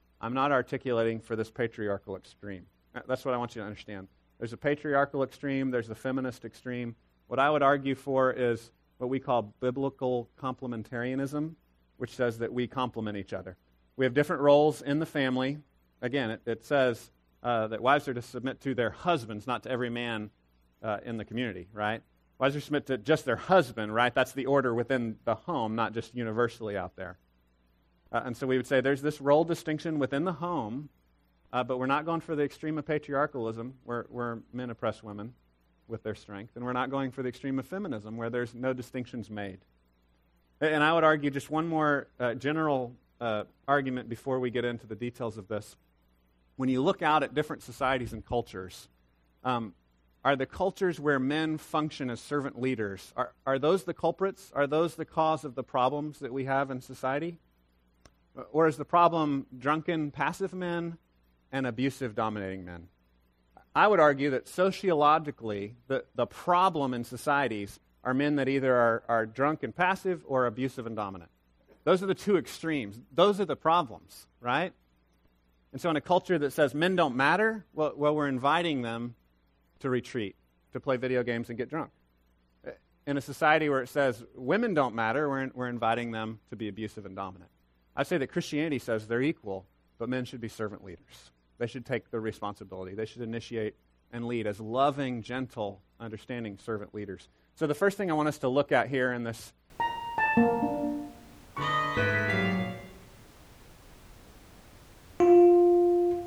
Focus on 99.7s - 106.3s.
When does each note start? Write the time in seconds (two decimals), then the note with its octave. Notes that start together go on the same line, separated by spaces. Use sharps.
99.80 A#5
100.18 A5
100.37 A#3
100.63 D4
101.57 D3 B4 D#5 C#6
101.97 G#2 A3 B4 D#6 B6
102.28 A#2 F#3 G4 F5 B6
105.20 F4